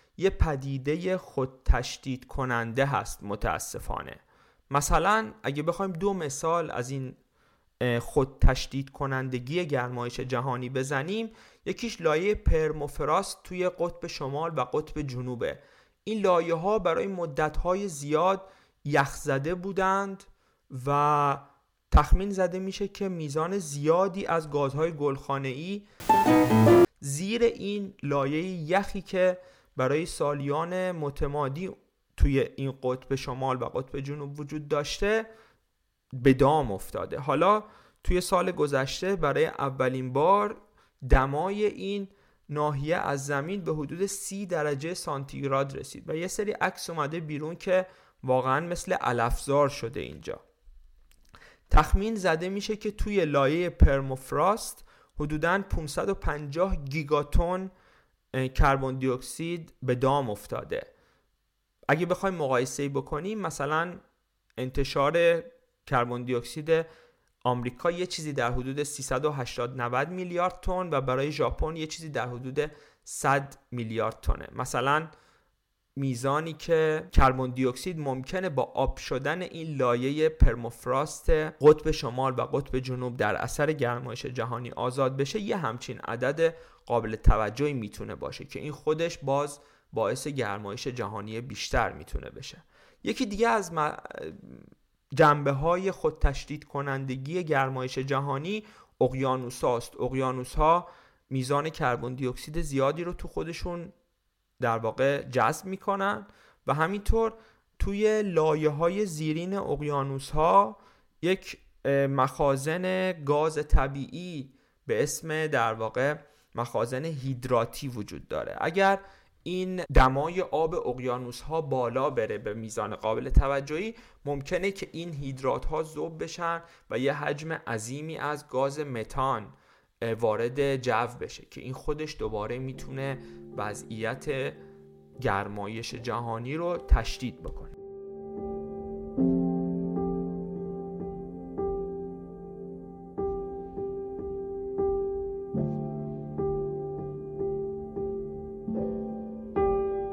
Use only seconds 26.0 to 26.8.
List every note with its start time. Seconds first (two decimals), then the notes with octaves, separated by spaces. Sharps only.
26.09 G3 A5
26.26 B2 D#4 F#5
26.50 A2
26.66 F2 E4 F4 D5